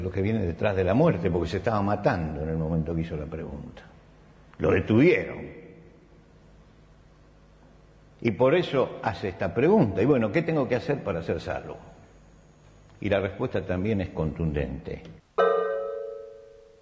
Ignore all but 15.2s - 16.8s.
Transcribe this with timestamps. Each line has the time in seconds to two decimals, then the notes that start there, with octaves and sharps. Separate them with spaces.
15.38 A4 A#4 C#5 E5